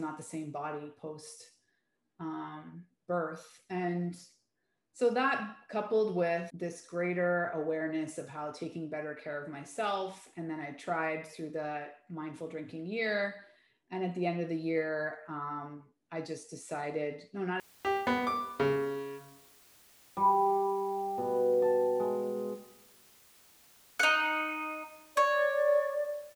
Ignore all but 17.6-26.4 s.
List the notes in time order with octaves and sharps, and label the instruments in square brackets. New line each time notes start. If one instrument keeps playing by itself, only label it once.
[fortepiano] G4
B3
D6
C#3
[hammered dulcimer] G3
B2
A5
G#3
[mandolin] D#4 F#5
[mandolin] C#5 [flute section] D5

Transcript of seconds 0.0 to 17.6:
not the same body post um, birth. And so that coupled with this greater awareness of how taking better care of myself. And then I tried through the mindful drinking year. And at the end of the year, um, I just decided, no, not